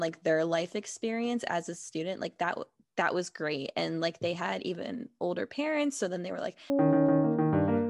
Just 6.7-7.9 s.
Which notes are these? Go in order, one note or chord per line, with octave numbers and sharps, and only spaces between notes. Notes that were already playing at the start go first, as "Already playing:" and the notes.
Already playing: C#4
D#3
D#3
D#3
A#3
D#3
G2
A#3